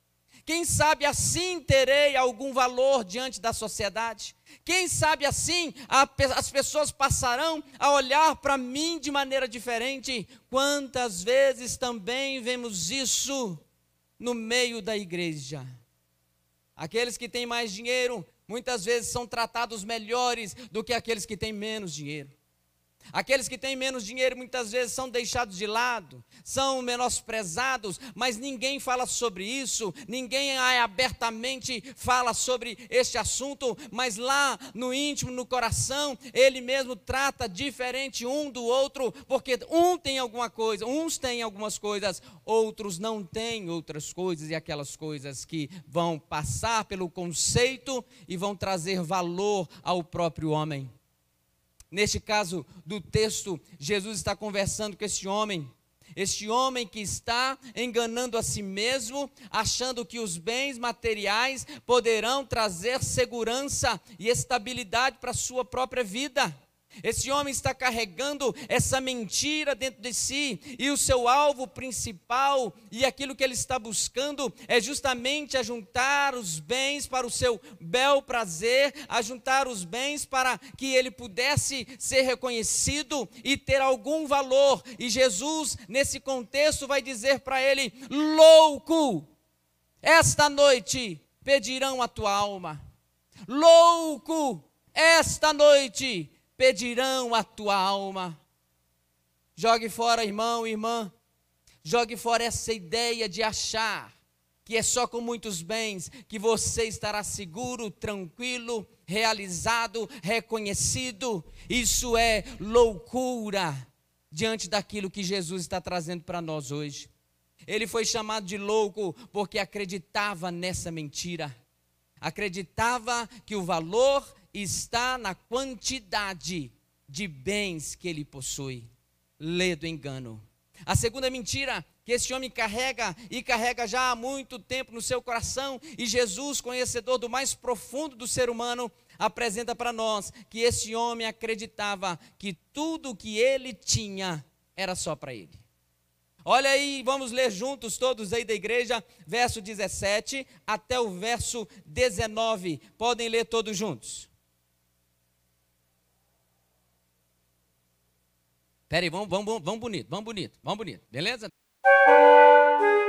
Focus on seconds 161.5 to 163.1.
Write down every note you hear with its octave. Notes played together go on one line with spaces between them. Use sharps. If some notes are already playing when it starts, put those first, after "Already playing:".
C#5 G5
D4 B4
G#4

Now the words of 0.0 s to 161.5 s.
Quem sabe assim terei algum valor diante da sociedade. Quem sabe assim a, as pessoas passarão a olhar para mim de maneira diferente. Quantas vezes também vemos isso no meio da igreja? Aqueles que têm mais dinheiro muitas vezes são tratados melhores do que aqueles que têm menos dinheiro. Aqueles que têm menos dinheiro muitas vezes são deixados de lado, são menosprezados, mas ninguém fala sobre isso, ninguém abertamente fala sobre este assunto, mas lá no íntimo, no coração, ele mesmo trata diferente um do outro, porque um tem alguma coisa, uns têm algumas coisas, outros não têm outras coisas, e aquelas coisas que vão passar pelo conceito e vão trazer valor ao próprio homem. Neste caso do texto, Jesus está conversando com este homem, este homem que está enganando a si mesmo, achando que os bens materiais poderão trazer segurança e estabilidade para a sua própria vida. Esse homem está carregando essa mentira dentro de si, e o seu alvo principal e aquilo que ele está buscando é justamente ajuntar os bens para o seu bel prazer, ajuntar os bens para que ele pudesse ser reconhecido e ter algum valor. E Jesus, nesse contexto, vai dizer para ele: louco, esta noite pedirão a tua alma. Louco, esta noite pedirão a tua alma. Jogue fora, irmão irmã. Jogue fora essa ideia de achar que é só com muitos bens que você estará seguro, tranquilo, realizado, reconhecido. Isso é loucura diante daquilo que Jesus está trazendo para nós hoje. Ele foi chamado de louco porque acreditava nessa mentira. Acreditava que o valor está na quantidade de bens que ele possui. Lê do engano. A segunda mentira que esse homem carrega e carrega já há muito tempo no seu coração, e Jesus, conhecedor do mais profundo do ser humano, apresenta para nós que esse homem acreditava que tudo que ele tinha era só para ele. Olha aí, vamos ler juntos todos aí da igreja, verso 17 até o verso 19. Podem ler todos juntos. Peraí, vamos, vamos, vamos bonito, vamos bonito, vamos bonito, beleza?